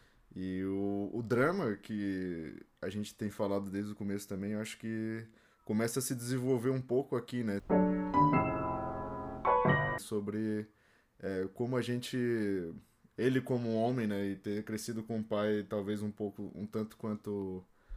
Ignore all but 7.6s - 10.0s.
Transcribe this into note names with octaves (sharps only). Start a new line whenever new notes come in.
F#3 G3 D4 A4 C#5
D#2 D3 B5
F1 A2 C#3 E6 C7 E7
B4 C#5 F#5 A5 B5 C#6
G1 B2 D6 A#6 F#7